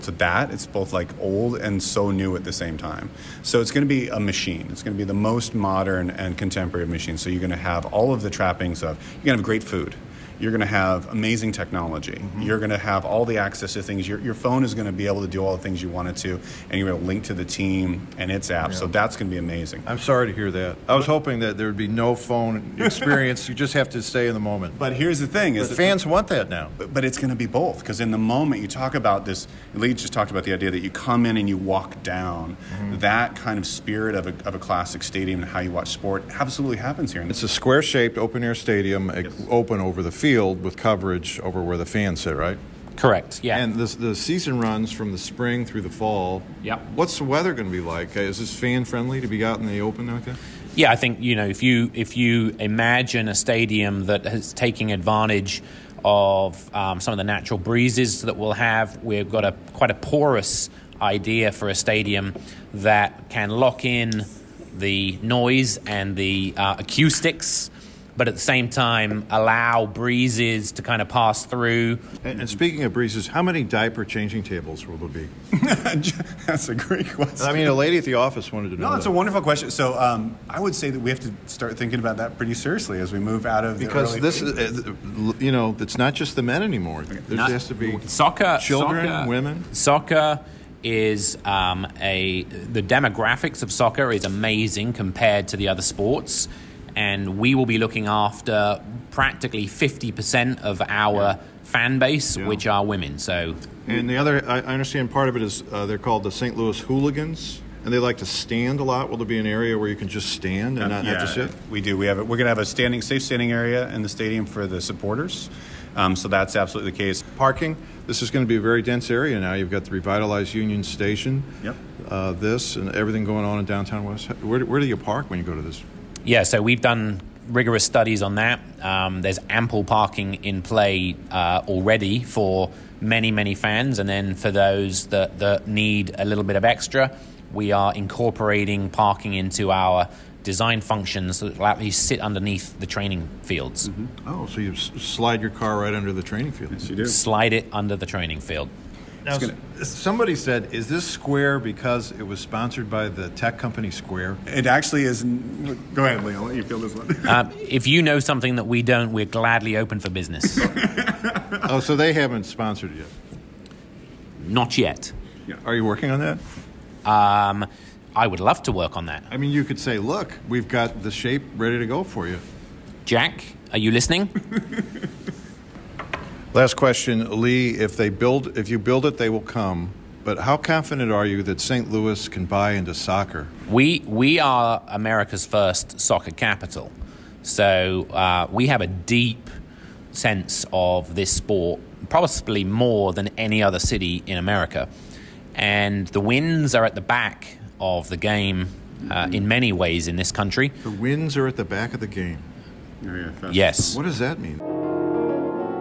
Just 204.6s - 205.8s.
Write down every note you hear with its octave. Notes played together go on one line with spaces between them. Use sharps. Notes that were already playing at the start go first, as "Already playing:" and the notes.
Already playing: F#2 C#3 F3 D#4
F#4
F4
D#4
A#3
C#4
A2 F3 C4 F4
F#4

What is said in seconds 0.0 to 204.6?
to that. It's both like old and so new at the same time. So it's going to be a machine. It's going to be the most modern and contemporary machine. So you're going to have all of the trappings of you're going to have great food you're going to have amazing technology. Mm-hmm. You're going to have all the access to things. Your, your phone is going to be able to do all the things you want it to, and you're going to link to the team and its app. Yeah. So that's going to be amazing. I'm sorry to hear that. I was hoping that there would be no phone experience. you just have to stay in the moment. But here's the thing: is fans want that now. But, but it's going to be both because in the moment you talk about this. Lee just talked about the idea that you come in and you walk down. Mm-hmm. That kind of spirit of a, of a classic stadium and how you watch sport absolutely happens here. It's a square-shaped open air stadium, yes. open over the field field with coverage over where the fans sit, right? Correct. Yeah. And the the season runs from the spring through the fall. Yep. What's the weather going to be like? Is this fan friendly to be out in the open like that? Yeah, I think you know if you if you imagine a stadium that is taking advantage of um, some of the natural breezes that we'll have, we've got a quite a porous idea for a stadium that can lock in the noise and the uh, acoustics but at the same time allow breezes to kind of pass through. And, and speaking of breezes, how many diaper changing tables will there be? that's a great question. I mean, a lady at the office wanted to know. No, that's that. a wonderful question. So um, I would say that we have to start thinking about that pretty seriously as we move out of because this, is, uh, you know, it's not just the men anymore. There has to be soccer, children, soccer, women, soccer is um, a the demographics of soccer is amazing compared to the other sports and we will be looking after practically 50% of our yeah. fan base, yeah. which are women. So, and the other, I understand part of it is uh, they're called the St. Louis Hooligans. And they like to stand a lot. Will there be an area where you can just stand and not yeah, have to sit? We do. We have. A, we're going to have a standing, safe standing area in the stadium for the supporters. Um, so that's absolutely the case. Parking. This is going to be a very dense area now. You've got the revitalized Union Station. Yep. Uh, this and everything going on in downtown West. Where, where do you park when you go to this? Yeah, so we've done rigorous studies on that. Um, there's ample parking in play uh, already for many, many fans, and then for those that, that need a little bit of extra, we are incorporating parking into our design functions that will actually sit underneath the training fields. Mm-hmm. Oh, so you slide your car right under the training field? Yes, you do. Slide it under the training field. Now, gonna, somebody said, "Is this Square because it was sponsored by the tech company Square?" It actually is. Go ahead, Lee. I'll let you feel this one. um, if you know something that we don't, we're gladly open for business. oh, so they haven't sponsored yet? Not yet. Yeah. Are you working on that? Um, I would love to work on that. I mean, you could say, "Look, we've got the shape ready to go for you." Jack, are you listening? Last question, Lee. If they build, if you build it, they will come. But how confident are you that St. Louis can buy into soccer? We we are America's first soccer capital, so uh, we have a deep sense of this sport, possibly more than any other city in America. And the winds are at the back of the game uh, in many ways in this country. The winds are at the back of the game. Yeah, yes. What does that mean?